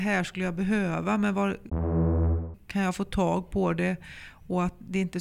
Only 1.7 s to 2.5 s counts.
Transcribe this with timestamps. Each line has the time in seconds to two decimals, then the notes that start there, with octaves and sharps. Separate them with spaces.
1.71 E2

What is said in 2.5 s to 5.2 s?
kan jag få tag på det? Och att det är inte